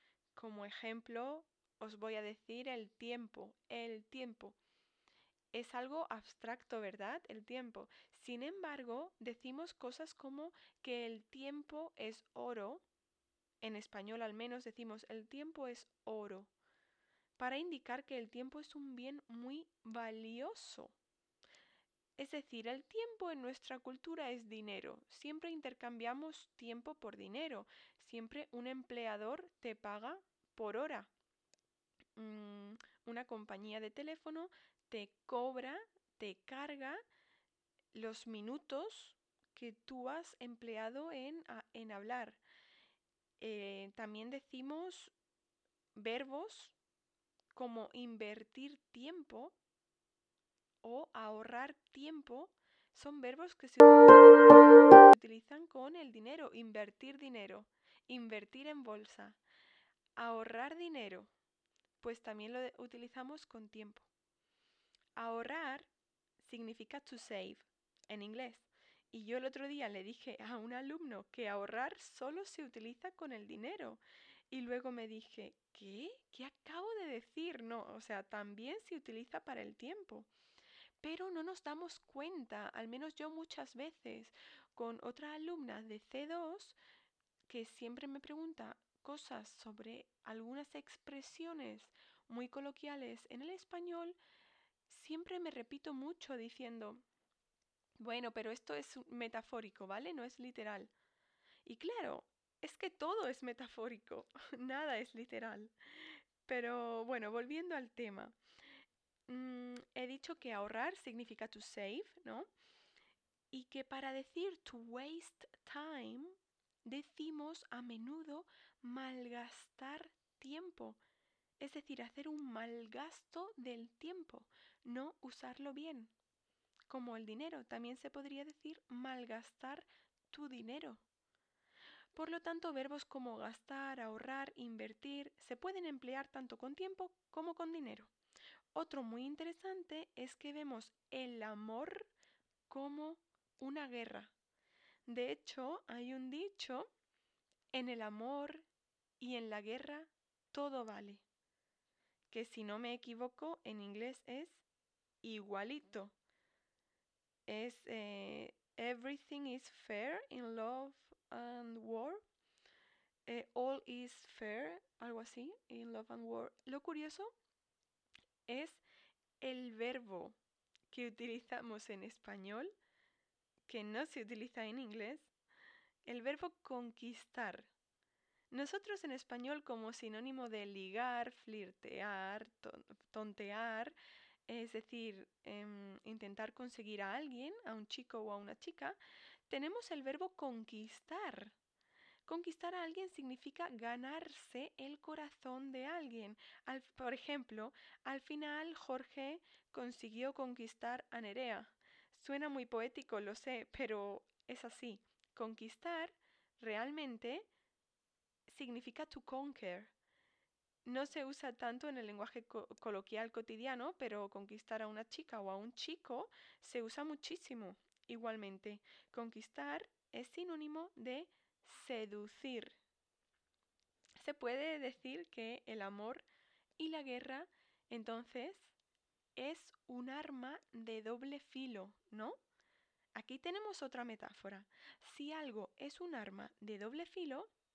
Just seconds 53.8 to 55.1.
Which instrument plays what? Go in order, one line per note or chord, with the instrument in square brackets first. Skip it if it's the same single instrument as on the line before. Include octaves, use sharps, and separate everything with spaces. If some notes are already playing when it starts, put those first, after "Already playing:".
Already playing: [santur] D4 [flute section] A#4
[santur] C5
D4
G4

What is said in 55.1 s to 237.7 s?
utilizan con el dinero, invertir dinero, invertir en bolsa, ahorrar dinero, pues también lo utilizamos con tiempo. Ahorrar significa to save en inglés. Y yo el otro día le dije a un alumno que ahorrar solo se utiliza con el dinero. Y luego me dije, ¿qué? ¿Qué acabo de decir? No, o sea, también se utiliza para el tiempo. Pero no nos damos cuenta, al menos yo muchas veces, con otra alumna de C2 que siempre me pregunta cosas sobre algunas expresiones muy coloquiales en el español, siempre me repito mucho diciendo, bueno, pero esto es metafórico, ¿vale? No es literal. Y claro, es que todo es metafórico, nada es literal. Pero bueno, volviendo al tema. Mm, he dicho que ahorrar significa to save, ¿no? Y que para decir to waste time decimos a menudo malgastar tiempo, es decir, hacer un malgasto del tiempo, no usarlo bien. Como el dinero, también se podría decir malgastar tu dinero. Por lo tanto, verbos como gastar, ahorrar, invertir se pueden emplear tanto con tiempo como con dinero. Otro muy interesante es que vemos el amor como una guerra. De hecho, hay un dicho, en el amor y en la guerra todo vale, que si no me equivoco en inglés es igualito. Es eh, everything is fair in love and War. Eh, all is fair, algo así, in Love and War. Lo curioso es el verbo que utilizamos en español, que no se utiliza en inglés, el verbo conquistar. Nosotros en español como sinónimo de ligar, flirtear, tontear, es decir, em, intentar conseguir a alguien, a un chico o a una chica, tenemos el verbo conquistar. Conquistar a alguien significa ganarse el corazón de alguien. por ejemplo, al final Jorge consiguió conquistar a Nerea. Suena muy poético, lo sé, pero es así. Conquistar realmente significa to conquer. No se usa tanto en el lenguaje coloquial cotidiano, pero conquistar a una chica o a un chico se usa muchísimo. Igualmente, conquistar es sinónimo de seducir. Se puede decir que el amor y la guerra, entonces, es un arma de doble filo, ¿no? Aquí tenemos otra metáfora. Si algo es un arma de doble filo,